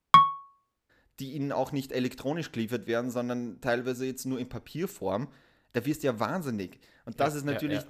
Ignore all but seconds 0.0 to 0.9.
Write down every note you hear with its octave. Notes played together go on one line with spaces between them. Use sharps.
C#6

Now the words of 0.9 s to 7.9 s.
die ihnen auch nicht elektronisch geliefert werden, sondern teilweise jetzt nur in Papierform? Da wirst du ja wahnsinnig. Und das Ja, ist ja, natürlich ja.